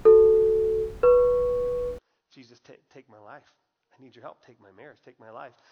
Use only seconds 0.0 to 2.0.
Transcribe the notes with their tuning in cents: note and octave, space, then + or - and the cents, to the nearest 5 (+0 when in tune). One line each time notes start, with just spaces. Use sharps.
F#4 +0 A4 +0
B4 -10 C#6 +0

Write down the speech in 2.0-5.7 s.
Jesus, t- take my life. I need your help. Take my marriage. Take my life.